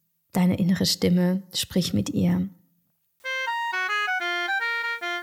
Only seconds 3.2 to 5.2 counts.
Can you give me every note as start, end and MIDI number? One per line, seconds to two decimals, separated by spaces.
3.25 3.43 72
3.47 3.71 82
3.73 3.84 66
3.89 4.03 68
4.07 4.20 78
4.20 4.44 65
4.48 4.57 79
4.60 4.78 70
4.83 4.94 70
5.02 5.18 65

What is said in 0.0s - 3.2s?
deine innere Stimme, sprich mit ihr